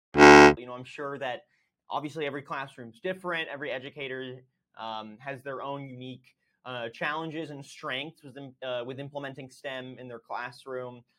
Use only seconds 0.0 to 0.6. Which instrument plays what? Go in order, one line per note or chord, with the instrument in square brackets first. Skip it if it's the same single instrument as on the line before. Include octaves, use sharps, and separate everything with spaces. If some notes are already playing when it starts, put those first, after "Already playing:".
[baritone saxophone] D2